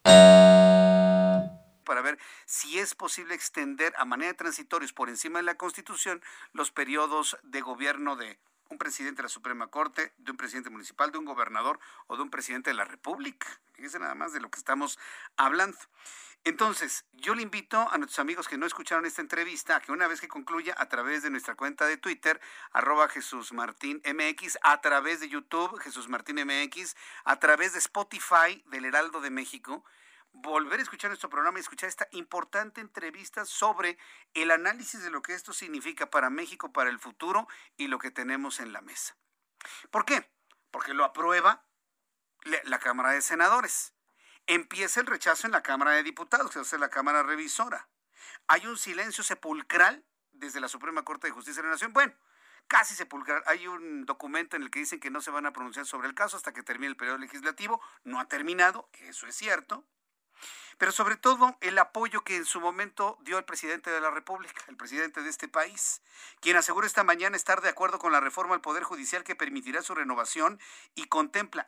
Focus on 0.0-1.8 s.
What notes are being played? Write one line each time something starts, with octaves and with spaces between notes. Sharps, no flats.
F#2 C#4 A#5